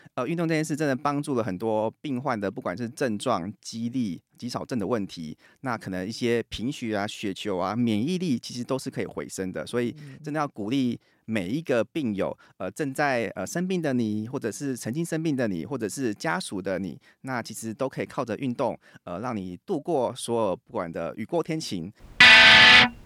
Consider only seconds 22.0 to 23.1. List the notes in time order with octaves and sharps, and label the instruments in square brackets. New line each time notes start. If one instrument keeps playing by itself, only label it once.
[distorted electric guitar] A3 B3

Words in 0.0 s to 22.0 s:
呃，运动这件事真的帮助了很多病患的，不管是症状、肌力、肌少症的问题，那可能一些贫血啊、血球啊、免疫力，其实都是可以回升的。所以真的要鼓励。每一个病友，呃，正在呃生病的你，或者是曾经生病的你，或者是家属的你，那其实都可以靠着运动，呃，让你度过所有不管的雨过天晴。